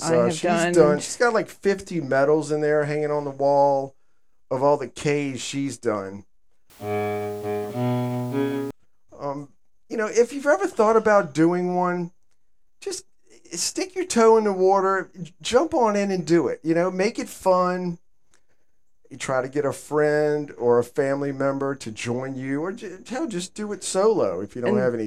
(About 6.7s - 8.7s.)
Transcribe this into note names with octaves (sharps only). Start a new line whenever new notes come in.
G#2
G#2
B2
C#3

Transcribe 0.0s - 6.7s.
I uh, have she's done- done. She's got like 50 medals in there hanging on the wall of all the K's she's done.